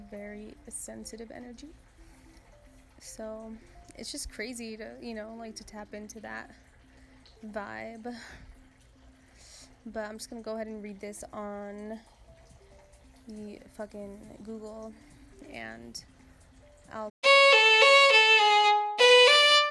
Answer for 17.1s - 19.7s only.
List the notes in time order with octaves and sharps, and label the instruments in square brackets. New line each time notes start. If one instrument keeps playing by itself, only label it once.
[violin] C#5
A4
C#5
A4
G#4
B4
D5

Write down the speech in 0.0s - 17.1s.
very sensitive energy. So it's just crazy to, you know, like to tap into that vibe. But I'm just gonna go ahead and read this on the fucking Google and I'll